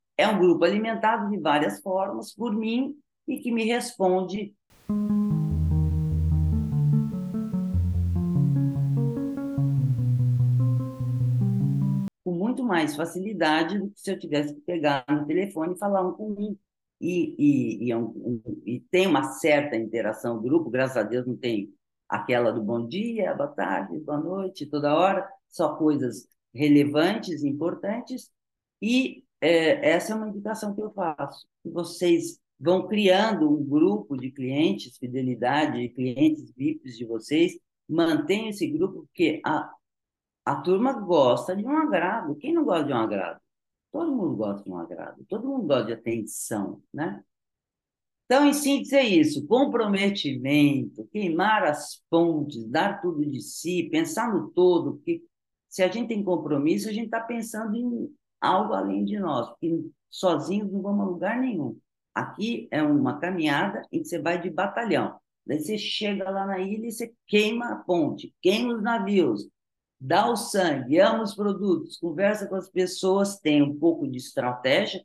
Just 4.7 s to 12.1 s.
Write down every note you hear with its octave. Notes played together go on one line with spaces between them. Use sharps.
G#3
G#3
D#3
E2
D#3
D#3
E2
D#3
A3
D3
A3
F#3
A3
F#3
F2
F2
F3
C#3
C#4
C#3
A#3
C#4
C#4
C#3
B2
B2
B2
B2
C4
C4
B2
B2
G3
C#3
G3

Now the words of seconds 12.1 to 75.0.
com muito mais facilidade do que se eu tivesse que pegar no telefone e falar um com um. E, e, e, é um, um, e tem uma certa interação do grupo, graças a Deus não tem aquela do bom dia, boa tarde, boa noite, toda hora, só coisas relevantes, importantes, e é, essa é uma indicação que eu faço. Que vocês vão criando um grupo de clientes, fidelidade, de clientes VIPs de vocês, mantenham esse grupo, porque a, a turma gosta de um agrado. Quem não gosta de um agrado? Todo mundo gosta de um agrado, todo mundo gosta de atenção, né? Então, em síntese, é isso: comprometimento, queimar as pontes, dar tudo de si, pensar no todo, porque se a gente tem compromisso, a gente está pensando em algo além de nós, porque sozinhos não vamos a lugar nenhum. Aqui é uma caminhada em que você vai de batalhão. Daí você chega lá na ilha e você queima a ponte, queima os navios, dá o sangue, ama os produtos, conversa com as pessoas, tem um pouco de estratégia,